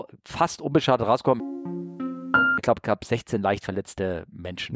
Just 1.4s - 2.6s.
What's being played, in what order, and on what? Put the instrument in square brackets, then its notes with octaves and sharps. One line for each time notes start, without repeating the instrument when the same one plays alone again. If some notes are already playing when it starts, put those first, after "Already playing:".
Already playing: [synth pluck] C#4 F4
F3
C4
[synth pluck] C4 [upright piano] F6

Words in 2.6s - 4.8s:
Ich glaube, es gab 16 leicht verletzte Menschen.